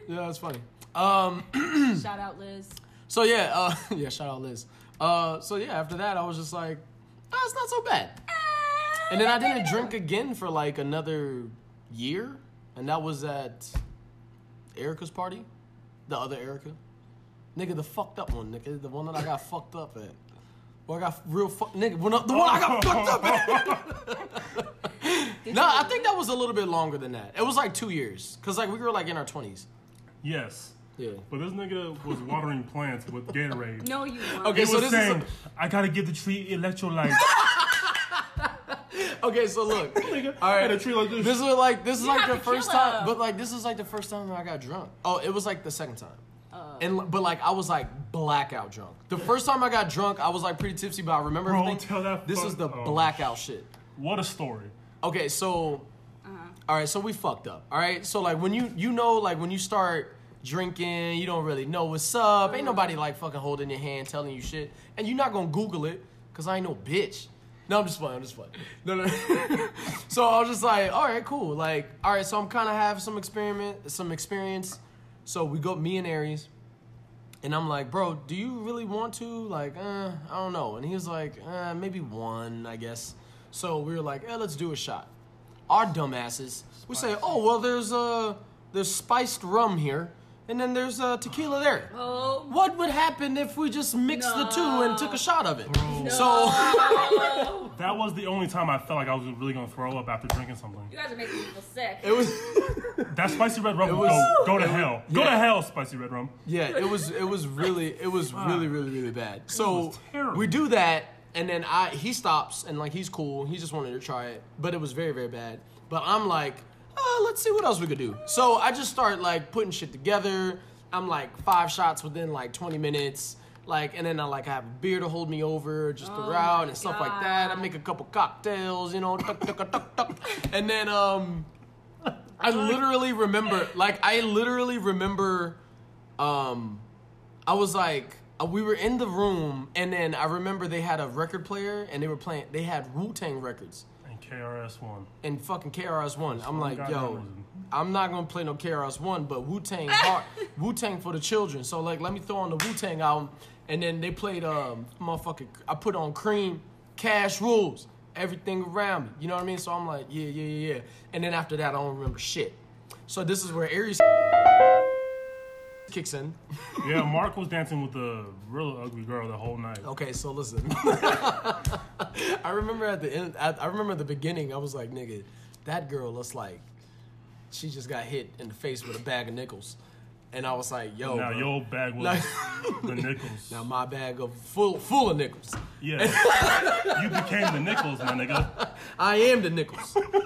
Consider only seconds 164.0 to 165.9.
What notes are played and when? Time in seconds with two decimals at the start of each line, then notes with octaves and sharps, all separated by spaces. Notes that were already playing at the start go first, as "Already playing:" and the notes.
Already playing: D#5 E5
164.33 F5
164.46 F#5
164.60 C5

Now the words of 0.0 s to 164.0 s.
Yeah, it's funny. Um, Shout out, Liz. so yeah, uh, yeah. Shout out Liz. Uh, so yeah, after that, I was just like, oh, it's not so bad. And then I didn't ah. drink again for like another year, and that was at Erica's party, the other Erica, nigga, the fucked up one, nigga, the one that I got fucked up at. Well, I got real fuck, nigga, the one I got fucked up at. no, I think that was a little bit longer than that. It was like two years, cause like we were like in our twenties. Yes. Yeah. But this nigga was watering plants with Gatorade. No, you weren't. Okay, He so was this saying, is I gotta give the tree electrolytes. a, okay. So look, Nigga, all right. had a tree like this. This is like this is You like have the to first kill time, him. but like this is like the first time I got drunk. Oh, it was like the second time. Oh. And but like I was like blackout drunk. The first time I got drunk, I was like pretty tipsy, but I remember Bro, everything. tell that this fuck- is the oh, blackout shit. what a story. Okay, so Uh-huh. all right, so we fucked up. All right, so like when you you know like when you start drinking, you don't really know what's up. Ain't nobody like fucking holding your hand, telling you shit, and you're not gonna Google it because I ain't no bitch. No, I'm just playing. I'm just playing. No, no. so I was just like, all right, cool. Like, all right, so I'm kind of have some experiment, some experience. So we go, me and Aries, and I'm like, bro, do you really want to? Like, uh, I don't know. And he was like, uh, maybe one, I guess. So we were like, eh, let's do a shot. Our dumbasses, we say, oh well, there's uh, there's spiced rum here, and then there's uh, tequila there. Oh, What would happen if we just mixed the two and took a shot of it? So That was the only time I felt like I was really gonna throw up after drinking something. you guys are making people sick. it was. That spicy red rum, was- go, go to hell. Go yeah. to hell, spicy red rum. Yeah, it was it was really it was really really really bad. So we do that, and then I he stops and like he's cool. He just wanted to try it, but it was very very bad. But I'm like, uh, let's see what else we could do. So I just start like putting shit together. I'm like five shots within like 20 minutes. Like and then I like I have a beer to hold me over just Oh my and stuff like that. I make a couple cocktails, you know, tuck, tuck, tuck, tuck. and then um I literally remember, like, I literally remember, um, I was like, uh, we were in the room, and then I remember they had a record player, and they were playing, they had Wu Tang records KRS One. and fucking KRS One. I'm like, yo, reason. I'm not gonna play no KRS One, but Wu Tang Wu Tang for the children. So like, let me throw on the Wu Tang album, and then they played um motherfucking. I put on Cream, Cash Rules, everything around me. You know what I mean? So I'm like, yeah, yeah, yeah, yeah. And then after that, I don't remember shit. So this is where Aries